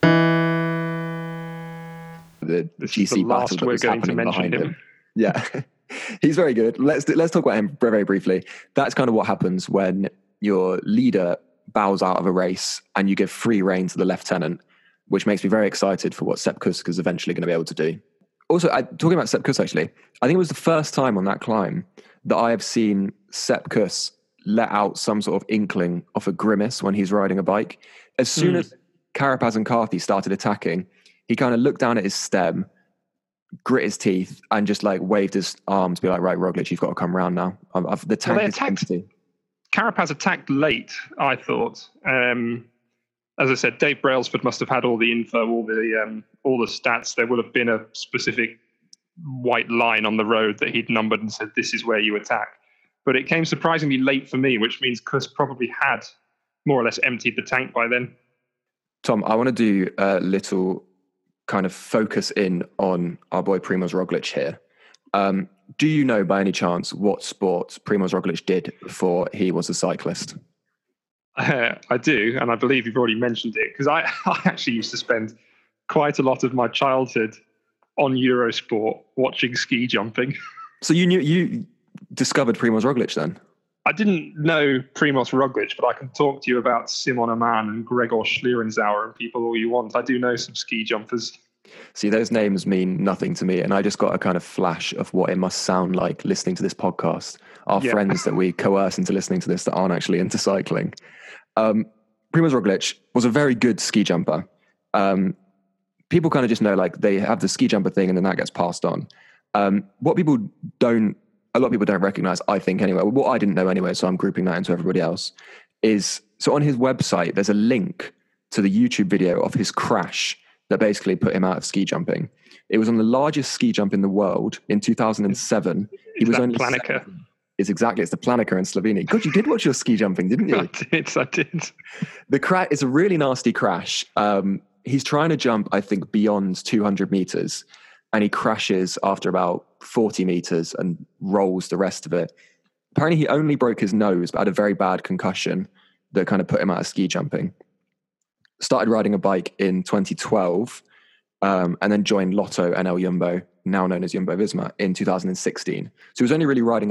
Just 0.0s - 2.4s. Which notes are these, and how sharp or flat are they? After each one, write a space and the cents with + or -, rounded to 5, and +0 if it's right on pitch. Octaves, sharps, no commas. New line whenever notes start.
E3 +0 D#5 +0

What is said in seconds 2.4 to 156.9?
the this GC the battle that was happening behind him. him. Yeah, he's very good. Let's let's talk about him very, very briefly. That's kind of what happens when your leader bows out of a race and you give free rein to the lieutenant, which makes me very excited for what Sepp Kuss is eventually going to be able to do. Also, I, talking about Sepp Kuss, actually, I think it was the first time on that climb that I have seen Sepp Kuss let out some sort of inkling of a grimace when he's riding a bike. As soon mm. as Carapaz and Carthy started attacking, he kind of looked down at his stem, grit his teeth, and just like waved his arm to be like, "Right, Roglic, you've got to come around now. I've, the tank well, is empty." Carapaz attacked late, I thought. Um, as I said, Dave Brailsford must have had all the info, all the um, all the stats. There would have been a specific white line on the road that he'd numbered and said, "This is where you attack." But it came surprisingly late for me, which means Kuss probably had more or less emptied the tank by then. Tom, I want to do a little kind of focus in on our boy Primoz Roglic here. Um, do you know by any chance what sport Primoz Roglic did before he was a cyclist? Uh, I do, and I believe you've already mentioned it because I, I actually used to spend quite a lot of my childhood on Eurosport watching ski jumping. So you knew you discovered Primoz Roglic then? I didn't know Primoz Roglic, but I can talk to you about Simon Ammann and Gregor Schlierenzauer and people all you want. I do know some ski jumpers. See, those names mean nothing to me. And I just got a kind of flash of what it must sound like listening to this podcast. Our yeah. friends that we coerce into listening to this that aren't actually into cycling. Um, Primoz Roglic was a very good ski jumper. Um, people kind of just know like they have the ski jumper thing and then that gets passed on. Um, what people don't, a lot of people don't recognize, I think anyway, what I didn't know anyway, so I'm grouping that into everybody else, is so on his website, there's a link to the YouTube video of his crash that basically put him out of ski jumping. It was on the largest ski jump in the world in 2007. He was only Planica. It's exactly it's the Planica in Slovenia. God, you did watch your ski jumping, didn't you? I did. I did. The crash is a really nasty crash. Um, he's trying to jump, I think, beyond 200 meters, and he crashes after about 40 meters and rolls the rest of it. Apparently, he only broke his nose, but had a very bad concussion that kind of put him out of ski jumping started riding a bike in 2012 um, and then joined Lotto NL Jumbo now known as Jumbo Visma, in 2016. So he was only really riding